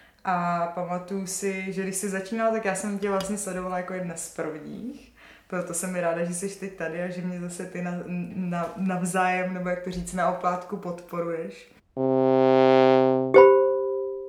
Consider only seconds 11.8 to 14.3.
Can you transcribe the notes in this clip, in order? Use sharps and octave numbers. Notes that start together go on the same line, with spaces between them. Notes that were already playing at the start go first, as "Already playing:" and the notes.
C3
G4 C5 B5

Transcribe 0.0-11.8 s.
A pamatuju si, že když jsi začínala, tak já jsem tě vlastně sledovala jako jedna z prvních. Proto jsem mi ráda, že jsi teď tady a že mě zase ty na, na, navzájem, nebo jak to říct, na oplátku podporuješ.